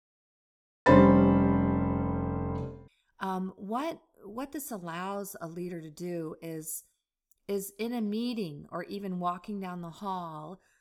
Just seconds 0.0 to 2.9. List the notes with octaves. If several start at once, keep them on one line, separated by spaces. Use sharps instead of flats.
F1 G3 C#4 C5 B5 A6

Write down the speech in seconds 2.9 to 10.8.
um, what what this allows a leader to do is is in a meeting or even walking down the hall,